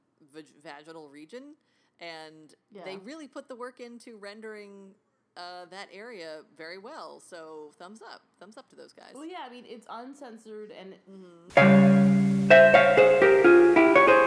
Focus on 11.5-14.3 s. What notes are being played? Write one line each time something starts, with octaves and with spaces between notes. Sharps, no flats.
C#3 G3 C#5 F5
C5 E5
C#5 F5
G#4 C5
G4 A#4
F4 G#4
E4 G4
C#5
G#4 C5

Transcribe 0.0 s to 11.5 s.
vag- vaginal region, and they really put the work into rendering uh, that area very well. So thumbs up, thumbs up to those guys. Well, yeah, I mean, it's uncensored, and Mm-hmm.